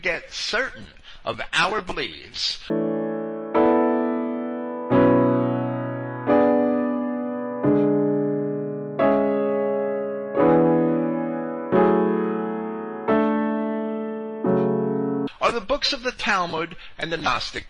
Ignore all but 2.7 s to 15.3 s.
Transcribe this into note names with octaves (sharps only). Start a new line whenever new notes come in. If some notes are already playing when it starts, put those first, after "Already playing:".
Already playing: E3 A3 D4 C#5
B3 E4 A4 D5
B2 F#3 C#4 E4 B4
B3 D4 G#4 D5
D3 G#3 D4
G#3 C#4 G#4 C#5 E5
E3 B3 D4 G#4 C#5
F#3 A3 E4 G#4
A3 D4 A4 E5
C#3 F#3 A3